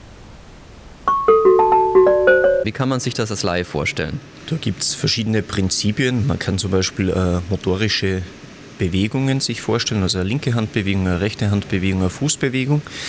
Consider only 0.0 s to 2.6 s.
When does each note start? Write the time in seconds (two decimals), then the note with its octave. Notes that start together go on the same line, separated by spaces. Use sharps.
1.08 C#6
1.28 A4
1.45 F#4
1.59 A5
1.72 A5
1.95 F#4
2.07 D5
2.27 C5
2.44 C#5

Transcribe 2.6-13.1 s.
Wie kann man sich das als Laie vorstellen? Da gibt es verschiedene Prinzipien. Man kann zum Beispiel äh, motorische Bewegungen sich vorstellen, also eine linke Handbewegung, eine rechte Handbewegung, eine Fußbewegung